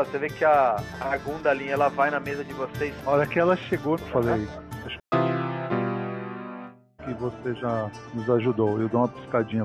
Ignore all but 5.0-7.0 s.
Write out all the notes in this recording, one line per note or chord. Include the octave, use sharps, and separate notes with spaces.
C3 E3 F4 E5 D#6
B2 G3 F4